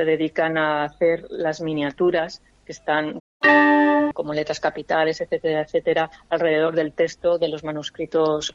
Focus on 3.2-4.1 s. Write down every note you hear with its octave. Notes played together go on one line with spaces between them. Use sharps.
D4 G4 D5 A5 A#6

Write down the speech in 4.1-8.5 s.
como letras capitales, etcétera, etcétera, alrededor del texto de los manuscritos